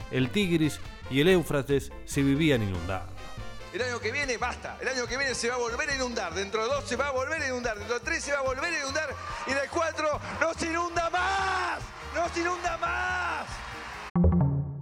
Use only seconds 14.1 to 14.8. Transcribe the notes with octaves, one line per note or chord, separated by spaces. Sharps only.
F3
E2
F3
C#3